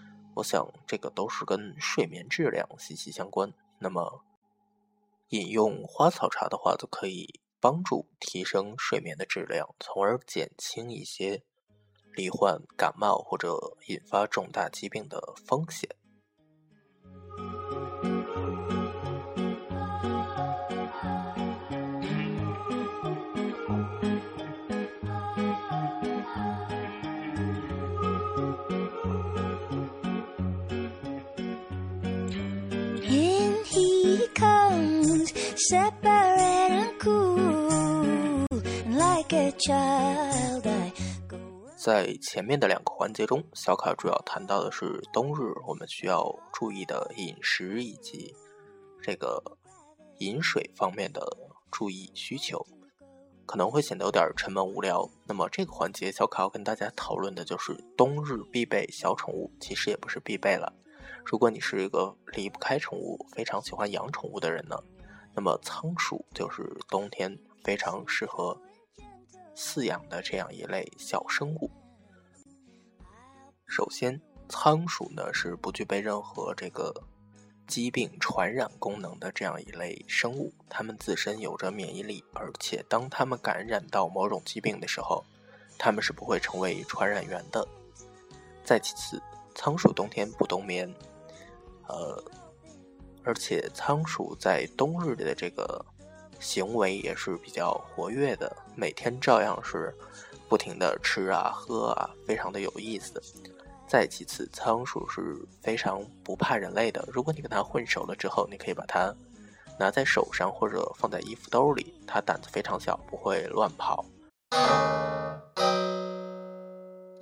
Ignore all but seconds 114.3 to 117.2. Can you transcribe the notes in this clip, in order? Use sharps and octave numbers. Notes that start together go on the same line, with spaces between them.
B3 C4 D#5 G5 C#6
D#2 C#3 A3
F#3 B4 D#5 G5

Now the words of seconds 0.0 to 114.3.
我想这个都是跟睡眠质量息息相关。那么饮用花草茶的话，就可以帮助提升睡眠的质量，从而减轻一些罹患感冒或者引发重大疾病的风险。在前面的两个环节中，小卡主要谈到的是冬日我们需要注意的饮食以及这个饮水方面的注意需求，可能会显得有点沉闷无聊。那么这个环节，小卡要跟大家讨论的就是冬日必备小宠物，其实也不是必备了。如果你是一个离不开宠物、非常喜欢养宠物的人呢？那么仓鼠就是冬天非常适合饲养的这样一类小生物。首先，仓鼠呢是不具备任何这个疾病传染功能的这样一类生物，它们自身有着免疫力，而且当它们感染到某种疾病的时候，它们是不会成为传染源的。再其次，仓鼠冬天不冬眠，呃。而且仓鼠在冬日里的这个行为也是比较活跃的，每天照样是不停的吃啊喝啊，非常的有意思。再其次，仓鼠是非常不怕人类的。如果你跟它混熟了之后，你可以把它拿在手上或者放在衣服兜里，它胆子非常小，不会乱跑。